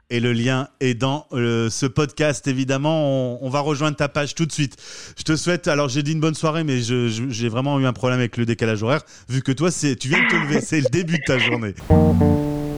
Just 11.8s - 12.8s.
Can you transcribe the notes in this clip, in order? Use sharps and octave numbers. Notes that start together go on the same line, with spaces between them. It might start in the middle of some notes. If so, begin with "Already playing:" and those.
F#2 D#3 F3 A#3
D3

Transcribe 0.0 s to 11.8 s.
Et le lien est dans ce podcast évidemment. On, va rejoindre ta page tout de suite. Je te souhaite. Alors j'ai dit une bonne soirée, mais j'ai vraiment eu un problème avec le décalage horaire. Vu que toi, c'est tu viens de te lever, c'est le début de ta journée.